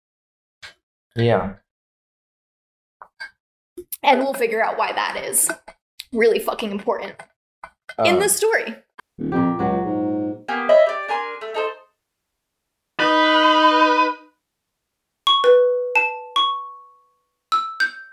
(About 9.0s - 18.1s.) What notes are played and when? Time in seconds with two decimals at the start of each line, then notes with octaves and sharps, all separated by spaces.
9.18 D#1
9.32 F2 A#2 G4
9.59 C#2 F#3 F#4
9.85 G#2
10.48 A#3 B3 G4 G#5
10.69 C#5 D#5 E5 B5
10.86 G4 D5
11.08 D4 A#4 G#5 C6
11.41 A3
11.54 D#4 A4 C5
13.00 D#4 B4
15.27 C#6
15.44 B4
15.96 A5
16.36 C#6
17.52 E6
17.80 G6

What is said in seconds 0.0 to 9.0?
Yeah. And we'll figure out why that is really fucking important in Uh, the story.